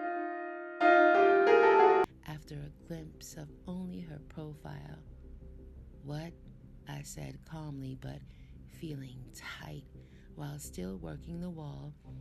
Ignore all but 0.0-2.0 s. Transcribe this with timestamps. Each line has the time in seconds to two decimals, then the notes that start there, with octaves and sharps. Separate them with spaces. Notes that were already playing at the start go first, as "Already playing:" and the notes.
Already playing: D#4 F4
0.81 D#4 F4
1.14 F4 G4
1.47 G#4 A#4
1.63 G4 A4
1.79 F#4 G#4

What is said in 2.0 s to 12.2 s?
after a glimpse of only her profile. What? I said calmly, but feeling tight while still working the wall